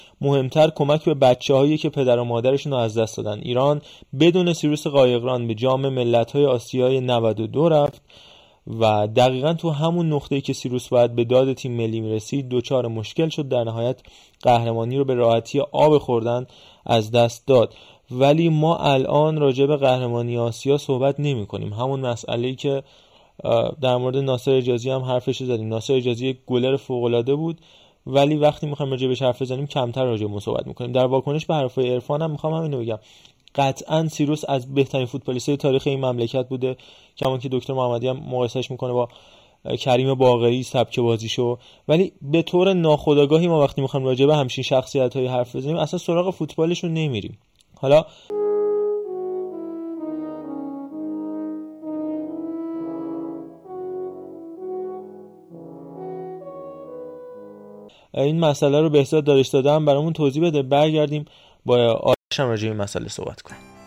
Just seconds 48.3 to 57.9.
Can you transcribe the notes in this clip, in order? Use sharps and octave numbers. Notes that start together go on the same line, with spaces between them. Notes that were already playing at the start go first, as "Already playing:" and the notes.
Already playing: G#2 D#3 G#4
G#2 D#3 F#4
E4
E2 D#3 D#4
C#4
G#2 D#3 D#4
F#2 C#3 E3 D#4
E4
D#2 C#3 E3
F#2 C#3 E3 F#4
E4
G#2 E3 F#4
D#2 C#3 E3
F#4
E2 D#3 C#5
B4
G#2 D#3